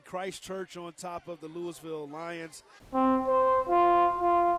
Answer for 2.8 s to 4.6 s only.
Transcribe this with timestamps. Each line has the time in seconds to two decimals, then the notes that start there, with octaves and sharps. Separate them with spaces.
2.94 C4
3.28 C5
3.69 F4
4.19 F4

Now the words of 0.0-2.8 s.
Christ Church on top of the Lewisville Lions.